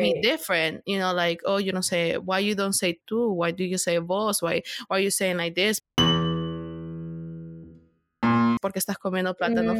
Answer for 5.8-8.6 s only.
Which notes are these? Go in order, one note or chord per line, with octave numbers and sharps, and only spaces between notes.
E2 F#7
A#2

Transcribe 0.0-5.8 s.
me different you know like oh you don't say why you don't say tú? Why do you say vos? Why why are you saying like this?